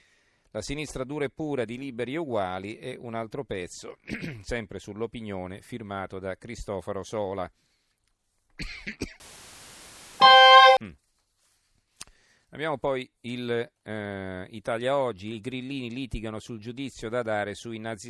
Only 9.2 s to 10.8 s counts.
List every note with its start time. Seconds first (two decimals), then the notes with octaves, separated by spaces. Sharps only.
10.22 C5 G5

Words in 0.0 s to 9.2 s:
La sinistra dura e pura di liberi e uguali è un altro pezzo, sempre sull'opinione, firmato da Cristoforo Sola.